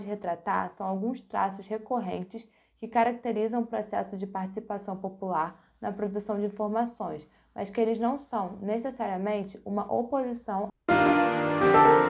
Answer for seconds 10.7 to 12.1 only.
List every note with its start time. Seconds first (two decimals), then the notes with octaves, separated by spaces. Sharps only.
10.88 G2 D#3 A#3 D4 F4
11.06 F4
11.61 D3 F3 C4 G4
11.74 A4
11.85 A#4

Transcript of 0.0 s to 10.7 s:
retratar são alguns traços recorrentes que caracterizam o processo de participação popular na produção de informações, mas que eles não são necessariamente uma oposição